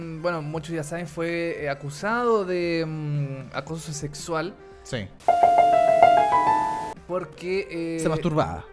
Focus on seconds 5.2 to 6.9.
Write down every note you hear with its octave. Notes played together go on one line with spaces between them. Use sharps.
F5
F5
F5
E5
E5
F5
G#5
B5
A5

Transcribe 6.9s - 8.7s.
porque... eh, Se masturbaba.